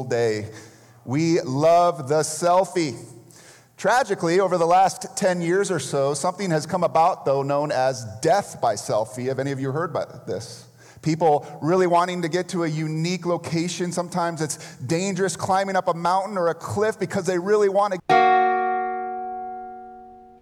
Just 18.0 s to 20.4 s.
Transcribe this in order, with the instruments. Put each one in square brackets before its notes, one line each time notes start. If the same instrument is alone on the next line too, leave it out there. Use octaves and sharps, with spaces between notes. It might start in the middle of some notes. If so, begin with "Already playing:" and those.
[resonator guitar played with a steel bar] A#3 F#4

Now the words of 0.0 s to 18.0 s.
day? We love the selfie. Tragically, over the last 10 years or so, something has come about, though, known as death by selfie. Have any of you heard about this? People really wanting to get to a unique location. Sometimes it's dangerous climbing up a mountain or a cliff because they really want to